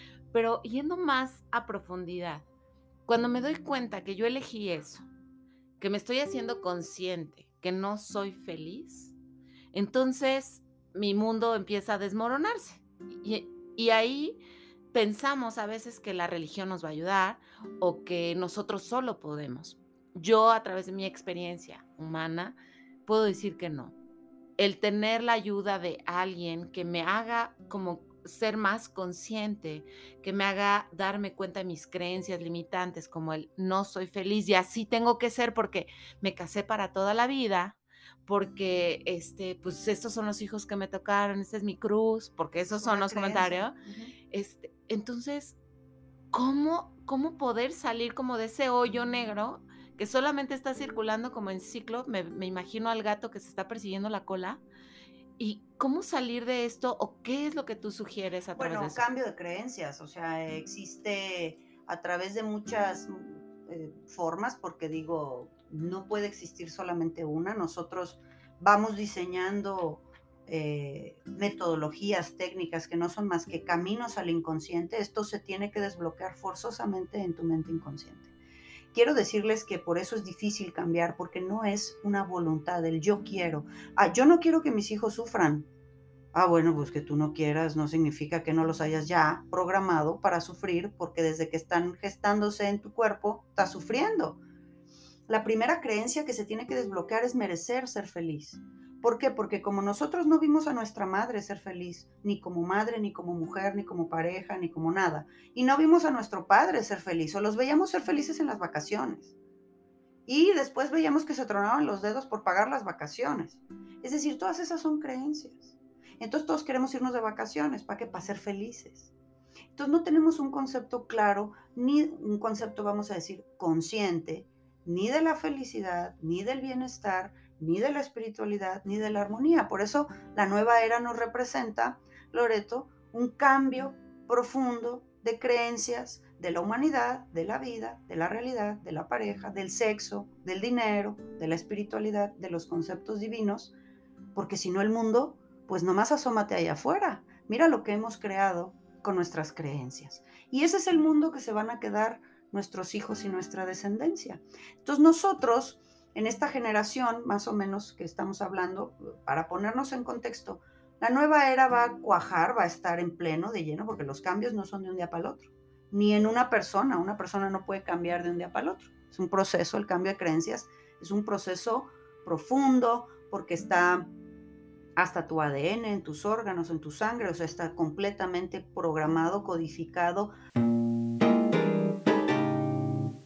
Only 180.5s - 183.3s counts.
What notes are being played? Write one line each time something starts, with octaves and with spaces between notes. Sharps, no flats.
A#2
G#3 A#3 E4 F4 D#5 G5
E3 G3 G#3 D4 G#4 A#4
G#3 D#4 G4 A4 B4 C#5
A2 C#3 D#4 G4 A5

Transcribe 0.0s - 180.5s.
pero yendo más a profundidad, cuando me doy cuenta que yo elegí eso, que me estoy haciendo consciente, que no soy feliz, entonces mi mundo empieza a desmoronarse. Y, ahí pensamos a veces que la religión nos va a ayudar o que nosotros solo podemos. Yo a través de mi experiencia humana puedo decir que no. El tener la ayuda de alguien que me haga como ser más consciente, que me haga darme cuenta de mis creencias limitantes, como el no soy feliz y así tengo que ser porque me casé para toda la vida, porque este, pues estos son los hijos que me tocaron, este es mi cruz, porque esos son los comentarios. Este, entonces, ¿cómo, ¿cómo poder salir como de ese hoyo negro que solamente está circulando como en ciclo? Me, me imagino al gato que se está persiguiendo la cola. ¿Y cómo salir de esto o qué es lo que tú sugieres a través bueno, de eso? cambio de creencias, o sea, existe a través de muchas eh, formas, porque digo, no puede existir solamente una. Nosotros vamos diseñando eh, metodologías, técnicas que no son más que caminos al inconsciente. Esto se tiene que desbloquear forzosamente en tu mente inconsciente. Quiero decirles que por eso es difícil cambiar, porque no es una voluntad del yo quiero. Ah, yo no quiero que mis hijos sufran. Ah, bueno, pues que tú no quieras no significa que no los hayas ya programado para sufrir, porque desde que están gestándose en tu cuerpo, estás sufriendo. La primera creencia que se tiene que desbloquear es merecer ser feliz. ¿Por qué? Porque como nosotros no vimos a nuestra madre ser feliz, ni como madre, ni como mujer, ni como pareja, ni como nada, y no vimos a nuestro padre ser feliz, o los veíamos ser felices en las vacaciones, y después veíamos que se tronaban los dedos por pagar las vacaciones. Es decir, todas esas son creencias. Entonces todos queremos irnos de vacaciones, ¿para qué? Para ser felices. Entonces no tenemos un concepto claro, ni un concepto, vamos a decir, consciente, ni de la felicidad, ni del bienestar, ni de la espiritualidad, ni de la armonía. Por eso la nueva era nos representa, Loreto, un cambio profundo de creencias de la humanidad, de la vida, de la realidad, de la pareja, del sexo, del dinero, de la espiritualidad, de los conceptos divinos, porque si no el mundo, pues nomás asómate allá afuera. Mira lo que hemos creado con nuestras creencias. Y ese es el mundo que se van a quedar nuestros hijos y nuestra descendencia. Entonces nosotros, en esta generación, más o menos que estamos hablando, para ponernos en contexto, la nueva era va a cuajar, va a estar en pleno de lleno, porque los cambios no son de un día para el otro, ni en una persona, una persona no puede cambiar de un día para el otro. Es un proceso, el cambio de creencias es un proceso profundo, porque está hasta tu ADN, en tus órganos, en tu sangre, o sea, está completamente programado, codificado,